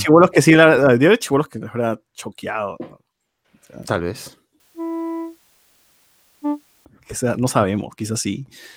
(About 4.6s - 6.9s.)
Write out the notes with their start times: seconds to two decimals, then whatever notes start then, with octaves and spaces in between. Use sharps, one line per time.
4.77 E4
6.44 D4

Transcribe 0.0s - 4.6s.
chibolos que sí, la, debe haber chibolos que la verdad choqueado. ¿no? Tal vez.